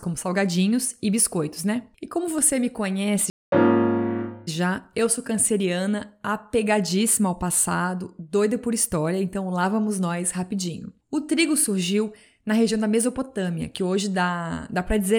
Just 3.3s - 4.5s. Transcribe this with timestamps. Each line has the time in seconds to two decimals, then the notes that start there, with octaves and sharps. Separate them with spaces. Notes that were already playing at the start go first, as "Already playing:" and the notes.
3.52 G#2 F3 A#3 C#4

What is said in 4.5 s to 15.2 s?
já, eu sou canceriana, apegadíssima ao passado, doida por história, então lá vamos nós rapidinho. O trigo surgiu na região da Mesopotâmia, que hoje dá, dá para dizer